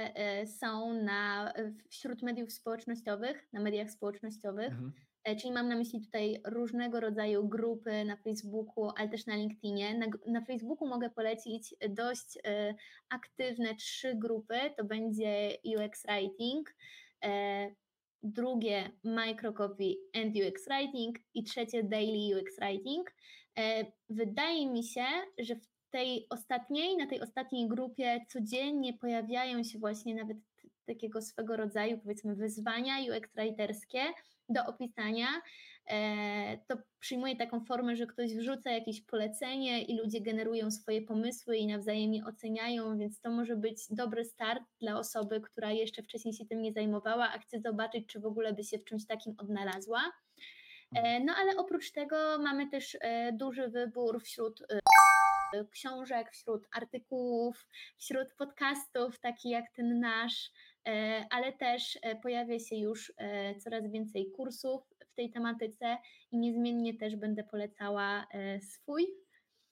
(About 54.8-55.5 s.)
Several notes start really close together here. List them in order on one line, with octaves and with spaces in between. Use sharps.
G5 A5 C#7 G6 D6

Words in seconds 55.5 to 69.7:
książek, wśród artykułów, wśród podcastów, taki jak ten nasz, ale też pojawia się już coraz więcej kursów w tej tematyce i niezmiennie też będę polecała e, swój.